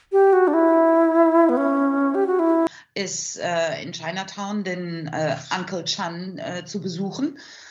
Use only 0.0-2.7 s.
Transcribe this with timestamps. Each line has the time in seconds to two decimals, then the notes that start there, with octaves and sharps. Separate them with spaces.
0.12 G4
0.33 F#4
0.47 D4
0.54 E4
1.49 B3
1.57 C#4
2.15 G4
2.27 F#4
2.39 E4